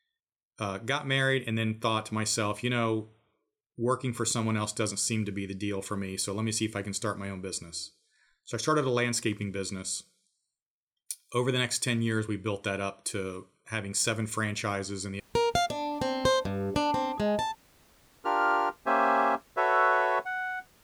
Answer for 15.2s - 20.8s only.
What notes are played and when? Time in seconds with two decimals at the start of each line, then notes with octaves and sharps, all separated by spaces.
15.35 A#4
15.55 F5
15.70 D4
16.01 C4
16.25 C5
16.45 G2
16.76 D4
16.94 C4
17.20 G#3
17.39 A5
18.25 D4 F4 G4 A#4 F6
18.86 A#3 C#4 G4 C5 E5 G#5
19.57 F#4 A4 B4 C#5 E5
20.25 F#5